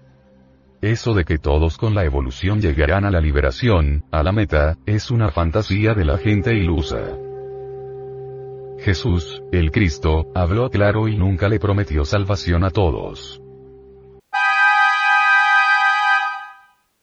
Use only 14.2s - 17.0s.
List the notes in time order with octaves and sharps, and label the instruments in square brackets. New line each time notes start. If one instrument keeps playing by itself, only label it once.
[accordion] G5 G#5 B5 D#6 G6